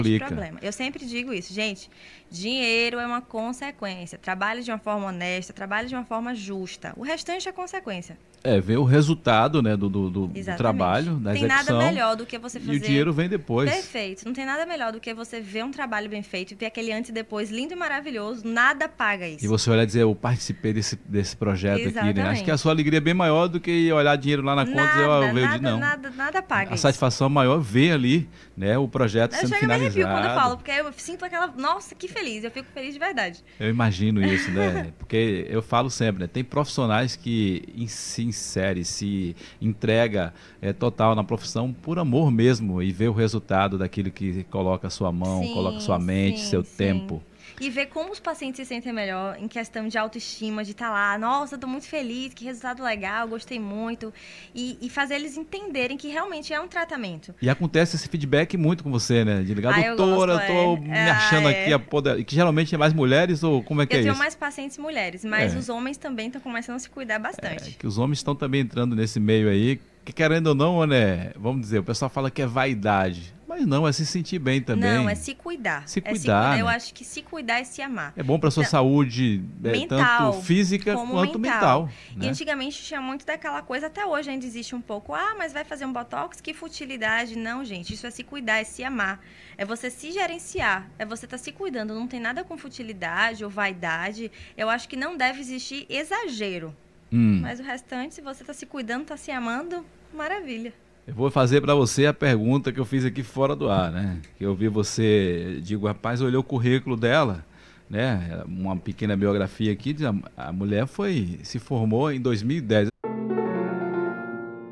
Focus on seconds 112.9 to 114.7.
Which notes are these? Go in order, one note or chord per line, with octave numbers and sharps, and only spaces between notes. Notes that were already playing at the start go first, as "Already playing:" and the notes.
C3 A3 A4
C3 F#4
A4
F#3 F#4
F3 F4
F4
F3 F4
F4
A#2 F4
A#2